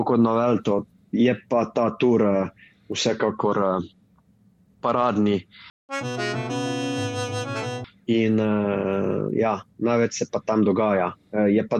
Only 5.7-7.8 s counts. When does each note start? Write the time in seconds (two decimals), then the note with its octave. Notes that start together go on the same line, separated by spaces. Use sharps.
5.91 C#4
6.01 B2 B3
6.17 G#3 F4
6.33 B2 A3
6.49 C#3 B3
6.66 F4
6.82 C#4
6.97 A2
7.13 A2
7.29 A2
7.44 B2 C#4
7.55 A3
7.61 B2 B3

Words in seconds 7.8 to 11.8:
In uh, ja, največ se pa tam dogaja. Uh, je pa